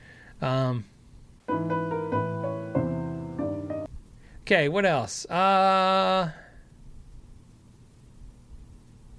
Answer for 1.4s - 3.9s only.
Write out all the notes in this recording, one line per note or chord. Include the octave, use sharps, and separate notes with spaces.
G#2 E3 B4
B4
A#4
A2 E3 B4
C#5
E2 C3 E3 C5
G2 D#3 D5
D#5